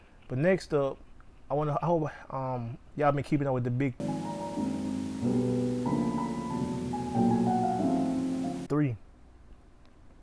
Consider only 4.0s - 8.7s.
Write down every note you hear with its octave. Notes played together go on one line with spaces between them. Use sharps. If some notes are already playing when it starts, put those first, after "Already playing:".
Already playing: G#1 G#2 F3
G#5
A#5
A#5
F#2 D#3 G#3 C4 A#5
B1 B2 G3 B3
D2 C#3 F3 A#3 D4 B5
B5
F1 E2 B2 F#3 A5
G#5
B1 A#2 F#3 G5
G#5
F#5
F5
A1 G#2 F3 G#3 C4 E5
C#3 F3 F5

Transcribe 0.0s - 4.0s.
But next up, I want to. Hope um, y'all been keeping up with the big